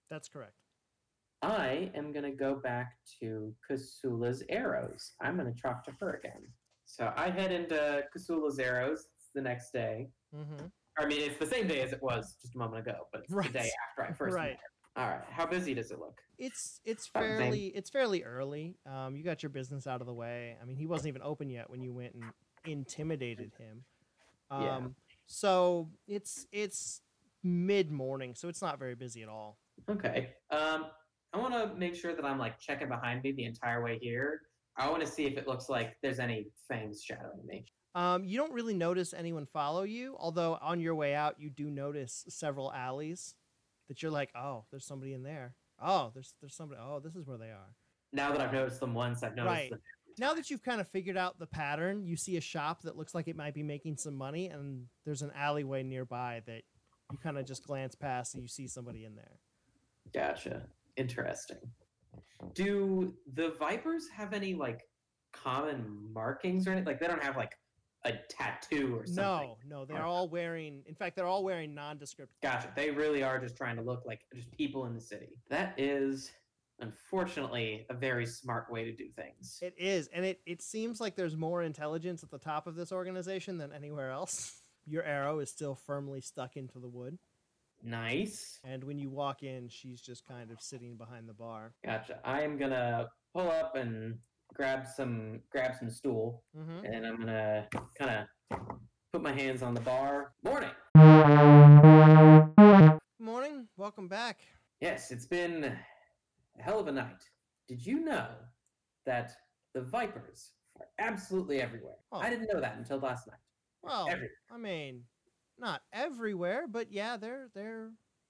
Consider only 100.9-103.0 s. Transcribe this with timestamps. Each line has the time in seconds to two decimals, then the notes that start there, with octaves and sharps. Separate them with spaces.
100.95 D#3
101.24 D3
101.83 D#3
102.58 G#3
102.72 G3
102.81 D#3